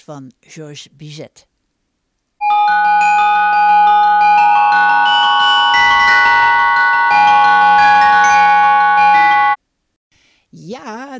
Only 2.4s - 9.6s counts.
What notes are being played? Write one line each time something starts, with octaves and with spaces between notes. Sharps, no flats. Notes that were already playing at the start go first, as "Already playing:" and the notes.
Already playing: G#5
D#6
F#6
G#5
G#5 D#7
D#6
F#6
G#5
G#5
D#6
F#6
G#5
A#5 E7
C#6
F#6
A#5
A#5 F#7
C#6
F#6 F#7
A#5
A#5 B6
C#6
B6
F#6 A#6
A#5
A#5
C#6
F#6
A#5
G#5
C#6
F#6
G#5
G#5 G#6
C#6
A#6
F#6
C#7
G#5
G#5
C#6
F#6
G#5
G#5 B6
C#6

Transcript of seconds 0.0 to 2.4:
van Georges Bizet.